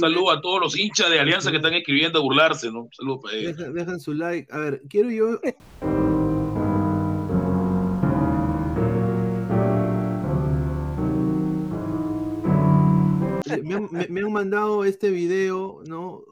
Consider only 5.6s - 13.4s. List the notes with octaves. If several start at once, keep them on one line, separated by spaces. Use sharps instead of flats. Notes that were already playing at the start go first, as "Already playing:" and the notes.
A1 G#2 D#3 G3 C4
G2 D#3 G#3 B3
F#1 F2 C#3 F#3 A#3
E1 D#2 C#3 E3
A#2 F#3 A#3
A#2 F#3 A3 D4 G4
D2 C3 F3
C3 D#3 F#3
G#2 E3 G#3
F#2 D3 F#3 B3 E4
E3 G3 C4